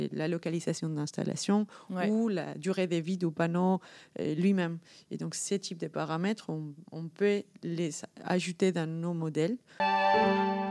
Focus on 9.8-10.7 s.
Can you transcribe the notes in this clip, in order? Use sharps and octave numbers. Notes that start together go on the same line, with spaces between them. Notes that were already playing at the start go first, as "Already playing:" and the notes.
Already playing: G3 G4 D5 A5
A3
G3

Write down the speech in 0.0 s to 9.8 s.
la localisation d'installation ou la durée de vie du panneau euh, lui-même. Et donc, ces types de paramètres, on, on peut les ajouter dans nos modèles